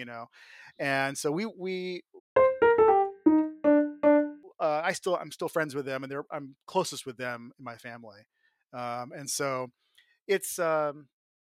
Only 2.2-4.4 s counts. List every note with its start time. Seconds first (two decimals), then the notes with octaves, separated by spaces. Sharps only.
2.36 C5
2.62 A#4
2.78 A4
2.88 G4
3.26 D#4
3.64 D4
4.03 D4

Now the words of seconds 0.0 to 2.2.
know? And so we we